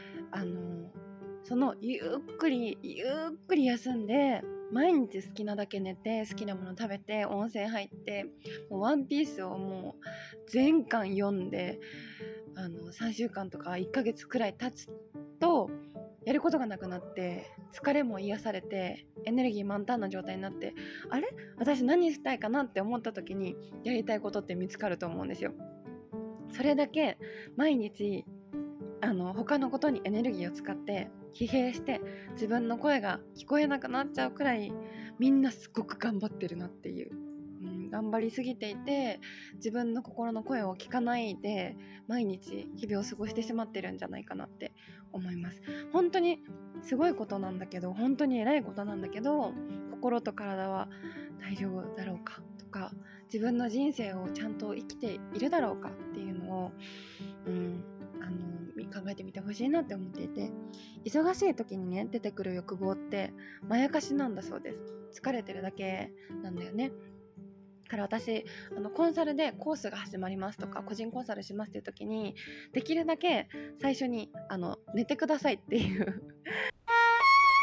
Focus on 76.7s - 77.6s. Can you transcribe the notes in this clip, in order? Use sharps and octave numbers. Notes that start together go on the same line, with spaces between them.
A#4
C#6